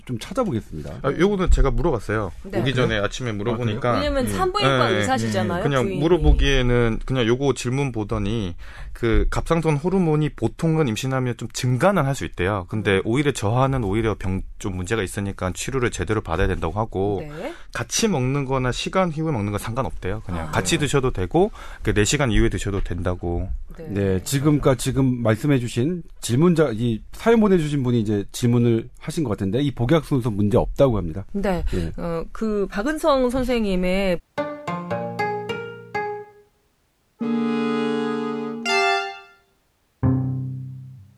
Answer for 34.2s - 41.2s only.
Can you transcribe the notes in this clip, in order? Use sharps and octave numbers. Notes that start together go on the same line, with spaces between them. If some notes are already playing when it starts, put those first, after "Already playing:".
D4
F3
A#2
G#4
A#4
G#4
D3 A#3 G#4
G4 F5 A5
G2 C3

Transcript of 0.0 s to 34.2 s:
좀 찾아보겠습니다. 아, 요거는 제가 물어봤어요. 네. 오기 전에 아침에 물어보니까. 아, 왜냐면 산부인과 네. 의사시잖아요. 그냥 부인이. 물어보기에는 그냥 요거 질문 보더니 그 갑상선 호르몬이 보통은 임신하면 좀 증가는 할수 있대요. 근데 음. 오히려 저하는 오히려 병좀 문제가 있으니까 치료를 제대로 받아야 된다고 하고 네. 같이 먹는 거나 시간 이후에 먹는 건 상관없대요. 그냥 아. 같이 드셔도 되고 그 4시간 이후에 드셔도 된다고. 네, 네 지금까 지금 말씀해 주신 질문자 이 사연 보내 주신 분이 이제 질문을 하신 것 같은데 이 복약 순서 문제 없다고 합니다. 네. 네. 어, 그 박은성 선생님의